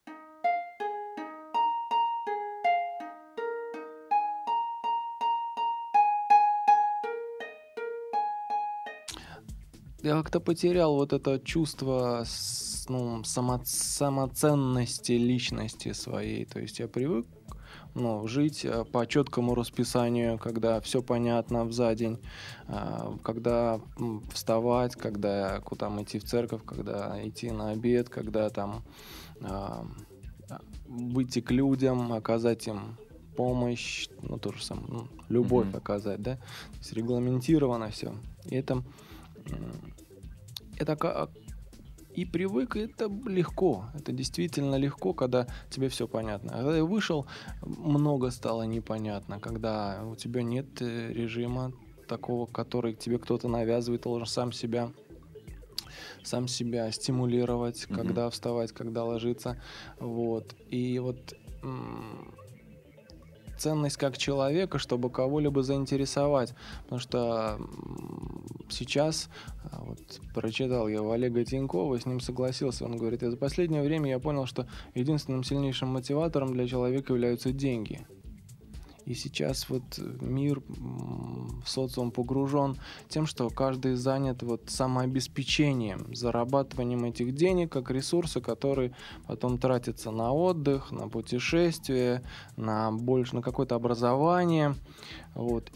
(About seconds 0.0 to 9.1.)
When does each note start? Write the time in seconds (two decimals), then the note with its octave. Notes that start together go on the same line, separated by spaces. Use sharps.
0.07 D#4
0.44 F5
0.80 G#4
1.17 D#4
1.54 A#5
1.91 A#5
2.27 G#4
2.64 F5
3.00 D#4
3.37 A#4
3.74 D#4
4.11 G#5
4.47 A#5
4.84 A#5
5.21 A#5
5.57 A#5
5.94 G#5
6.30 G#5
6.68 G#5
7.03 A#4
7.40 D#5
7.77 A#4
8.13 G#5
8.50 G#5
8.86 D#5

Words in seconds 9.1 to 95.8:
Я как-то потерял вот это чувство ну, само- самоценности личности своей. То есть я привык ну, жить э, по четкому расписанию, когда все понятно за день, а, когда вставать, когда куда идти в церковь, когда идти на обед, когда там а, выйти к людям, оказать им помощь, ну, то же самое, ну, любовь Мгм. оказать, да, то есть регламентировано все. И это, это ка- и привык, и это легко. Это действительно легко, когда тебе все понятно. Когда я вышел, много стало непонятно, когда у тебя нет э, режима такого, который тебе кто-то навязывает, должен сам себя сам себя стимулировать, когда вставать, когда ложиться. Вот. И вот м, ценность как человека, чтобы кого-либо заинтересовать. Потому что сейчас, а, вот прочитал я у Олега Тинькова, с ним согласился, он говорит, за последнее время я понял, что единственным сильнейшим мотиватором для человека являются деньги. И сейчас вот мир, м, социум погружен тем, что каждый занят вот самообеспечением, зарабатыванием этих денег как ресурсы, которые потом тратятся на отдых, на путешествие, на больше на какое-то образование. Вот.